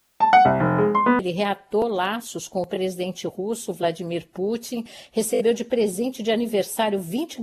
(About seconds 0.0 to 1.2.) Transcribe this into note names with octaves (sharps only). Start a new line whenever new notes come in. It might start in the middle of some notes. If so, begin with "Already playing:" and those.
A5
F#5
C2
F1
G#3
C6
B3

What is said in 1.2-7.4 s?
ele reatou laços com o presidente russo Vladimir Putin, recebeu de presente de aniversário 20